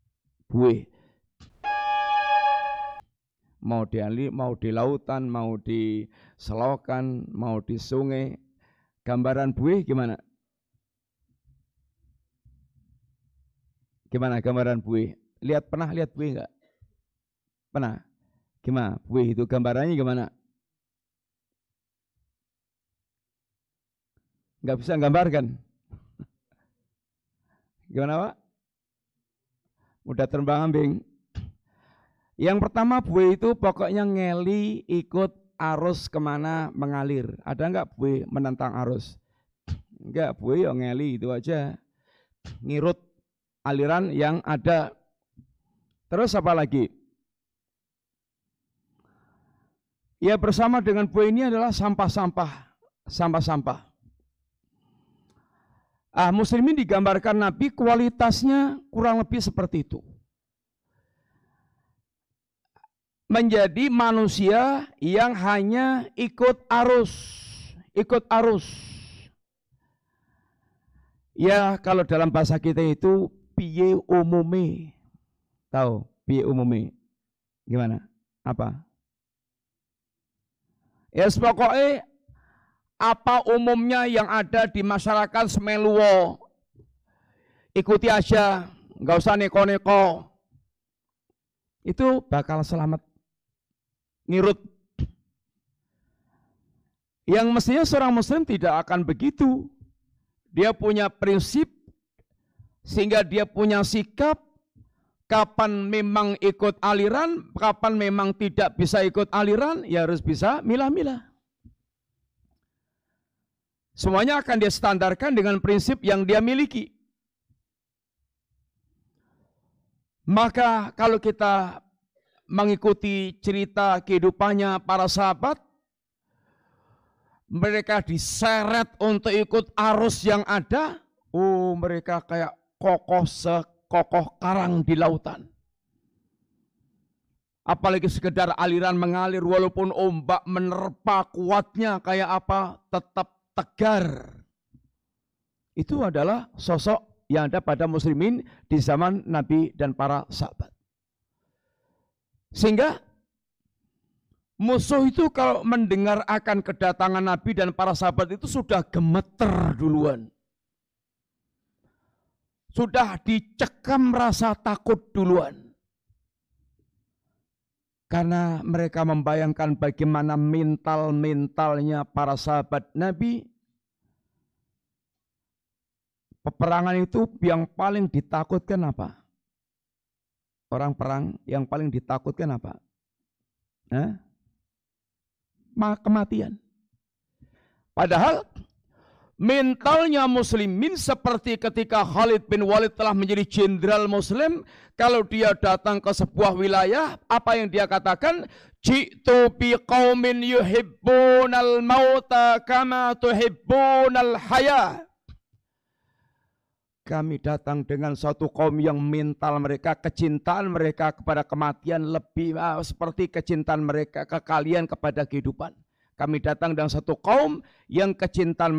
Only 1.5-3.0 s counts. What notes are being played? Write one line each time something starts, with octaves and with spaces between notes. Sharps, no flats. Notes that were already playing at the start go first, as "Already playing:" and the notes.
D5 G#5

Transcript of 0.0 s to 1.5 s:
Buih.